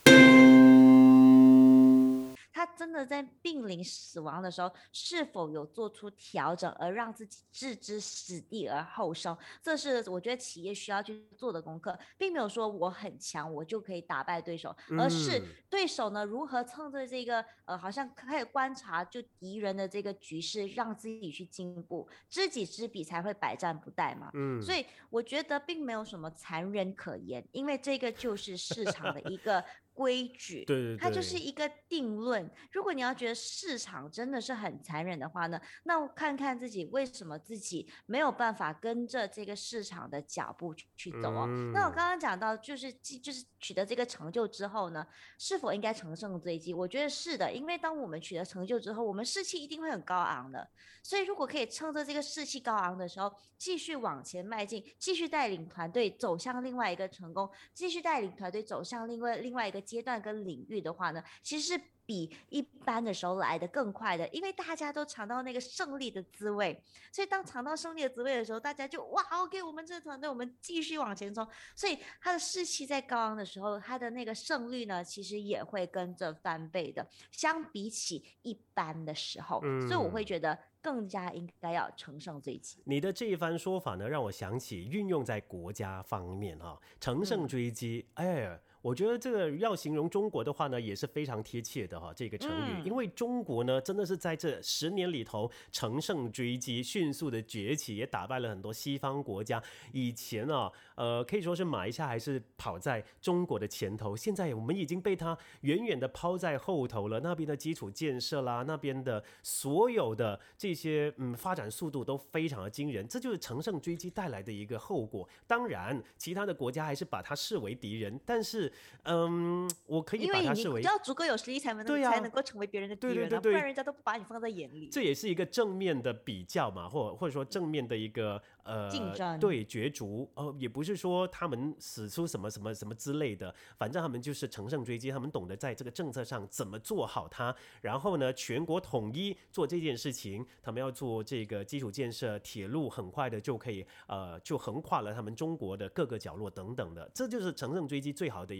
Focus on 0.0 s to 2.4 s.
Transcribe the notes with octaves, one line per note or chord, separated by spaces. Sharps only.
C3 C5